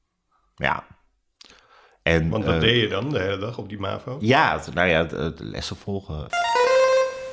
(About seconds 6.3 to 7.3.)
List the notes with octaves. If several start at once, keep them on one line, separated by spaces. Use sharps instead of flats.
F5
A#5
B4
C5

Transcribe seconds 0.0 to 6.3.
Ja. En, Want wat eh, deed je dan de hele dag op die MAVO? Ja, nou ja, de, de lessen volgen.